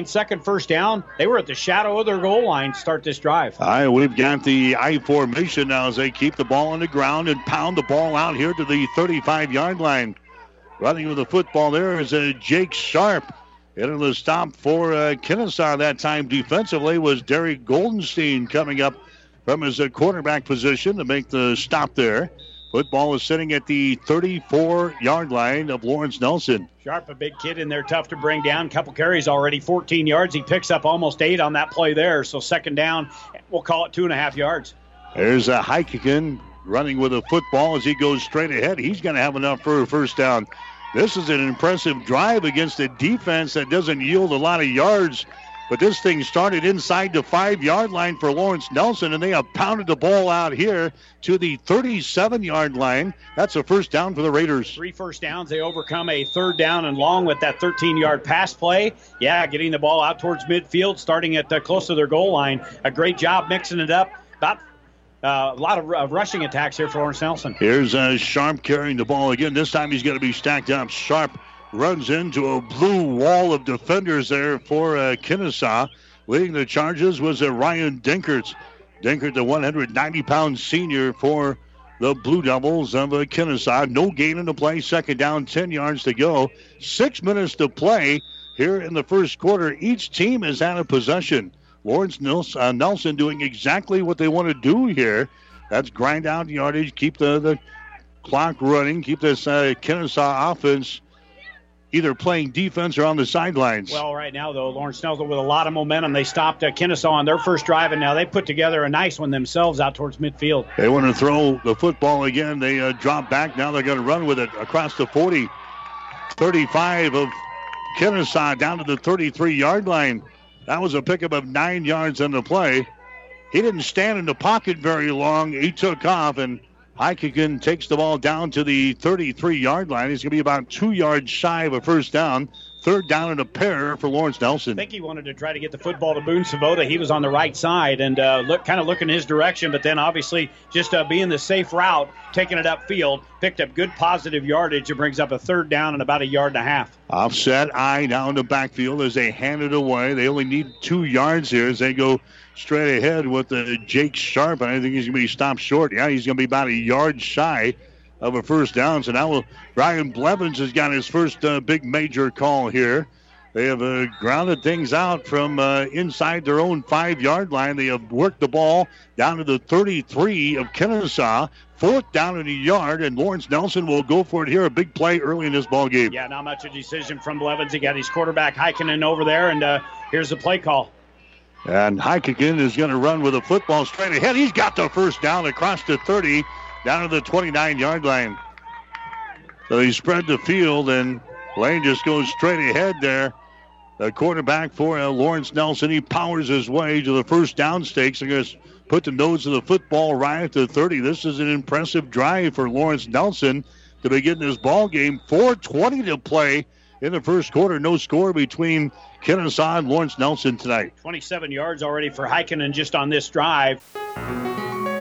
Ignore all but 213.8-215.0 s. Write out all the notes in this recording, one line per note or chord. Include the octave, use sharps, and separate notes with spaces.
G#4
A#1
B2
F#4
G#3
C#6
C#5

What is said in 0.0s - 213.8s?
Second first down. They were at the shadow of their goal line to start this drive. All right, we've got the I formation now as they keep the ball on the ground and pound the ball out here to the 35 yard line. Running with the football there is uh, Jake Sharp. Into the stop for uh, Kenesaw that time defensively was Derek Goldenstein coming up from his uh, quarterback position to make the stop there. Football is sitting at the 34 yard line of Lawrence Nelson. Sharp, a big kid in there, tough to bring down. Couple carries already, 14 yards. He picks up almost eight on that play there. So second down, we'll call it two and a half yards. There's a Heikkinen running with a football as he goes straight ahead. He's going to have enough for a first down. This is an impressive drive against a defense that doesn't yield a lot of yards. But this thing started inside the five yard line for Lawrence Nelson, and they have pounded the ball out here to the 37 yard line. That's a first down for the Raiders. Three first downs. They overcome a third down and long with that 13 yard pass play. Yeah, getting the ball out towards midfield, starting at uh, close to their goal line. A great job mixing it up. About uh, a lot of uh, rushing attacks here for Lawrence Nelson. Here's uh, Sharp carrying the ball again. This time he's going to be stacked up. Sharp runs into a blue wall of defenders there for uh, Kenesaw. Leading the charges was uh, Ryan Dinkert. Dinkert, the 190 pound senior for the Blue Devils of uh, Kenesaw. No gain in the play. Second down, 10 yards to go. Six minutes to play here in the first quarter. Each team is out of possession. Lawrence Nelson, uh, Nelson doing exactly what they want to do here. That's grind out yardage, keep the, the clock running, keep this uh, Kenesaw offense either playing defense or on the sidelines. Well, right now, though, Lawrence Nelson with a lot of momentum. They stopped uh, Kenesaw on their first drive, and now they put together a nice one themselves out towards midfield. They want to throw the football again. They uh, drop back. Now they're going to run with it across the 40, 35 of Kenesaw down to the 33 yard line. That was a pickup of nine yards on the play. He didn't stand in the pocket very long. He took off, and Heikkinen takes the ball down to the 33 yard line. He's going to be about two yards shy of a first down. Third down and a pair for Lawrence Nelson. I think he wanted to try to get the football to Boone Swoboda. He was on the right side and uh, look, kind of looking his direction, but then obviously just uh, being the safe route, taking it upfield, picked up good positive yardage. It brings up a third down and about a yard and a half. Offset eye down the backfield as they hand it away. They only need two yards here as they go straight ahead with uh, Jake Sharp, and I think he's going to be stopped short. Yeah, he's going to be about a yard shy of a first down. So now Ryan Blevins has got his first uh, big major call here. They have uh, grounded things out from uh, inside their own five yard line. They have worked the ball down to the 33 of Kenesaw. Fourth down in a yard, and Lawrence Nelson will go for it here. A big play early in this ball game. Yeah, not much of a decision from Blevins. He got his quarterback Heikkinen over there, and uh, here's the play call. And Heikkinen is going to run with a football straight ahead. He's got the first down across the 30 down to the 29 yard line. So he spread the field, and Lane just goes straight ahead there. The quarterback for uh, Lawrence Nelson, he powers his way to the first down stakes and just put the nose of the football right at the 30. This is an impressive drive for Lawrence Nelson to begin this ball game. 4:20 to play in the first quarter. No score between Kenesaw and Lawrence Nelson tonight. 27 yards already for Heikkinen just on this drive.